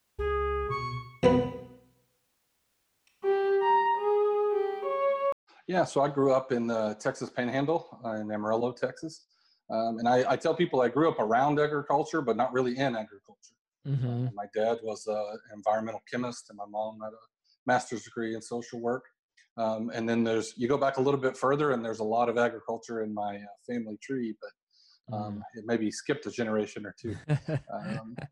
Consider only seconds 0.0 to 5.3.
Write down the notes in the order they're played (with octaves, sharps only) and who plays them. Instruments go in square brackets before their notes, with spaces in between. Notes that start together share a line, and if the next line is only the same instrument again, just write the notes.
[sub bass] C#2 [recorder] G#4
[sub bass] B2 [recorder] C#6
[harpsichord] B1 B3 B4
[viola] G4
A#5
G#4
G4
C#5